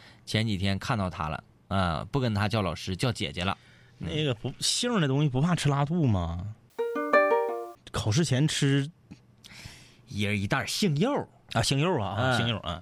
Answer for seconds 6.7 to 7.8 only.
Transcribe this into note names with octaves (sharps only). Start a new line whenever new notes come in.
A#4
D4
G4 D5
A#4
F4